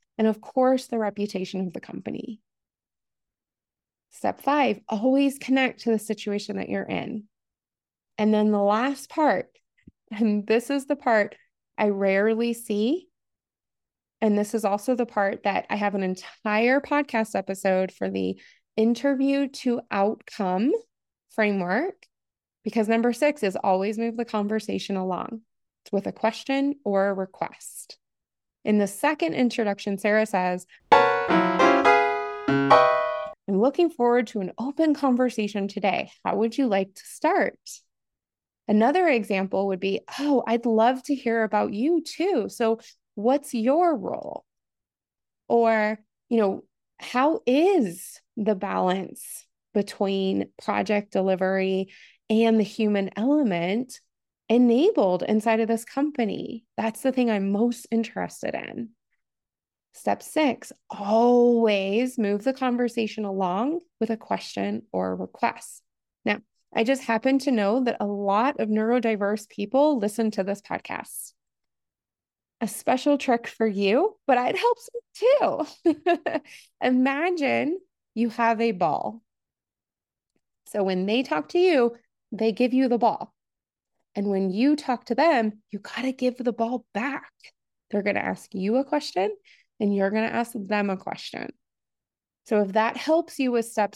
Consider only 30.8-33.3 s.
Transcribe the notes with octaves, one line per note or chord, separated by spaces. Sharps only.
A#4 B4 C#5 F#5 A5
F3 F#3 E4
C#4 E4 F4 G4 C5
G#4 B4 F5 G#5 D#6
C#3
B4 D#5 E5 G5 C#6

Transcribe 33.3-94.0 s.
I'm looking forward to an open conversation today. How would you like to start? Another example would be, Oh, I'd love to hear about you too. So, what's your role? Or, you know, how is the balance between project delivery and the human element enabled inside of this company. That's the thing I'm most interested in. Step six, always move the conversation along with a question or a request. Now, I just happen to know that a lot of neurodiverse people listen to this podcast. A special trick for you, but it helps me too. Imagine you have a ball. So when they talk to you, they give you the ball. And when you talk to them, you got to give the ball back. They're going to ask you a question and you're going to ask them a question. So if that helps you with step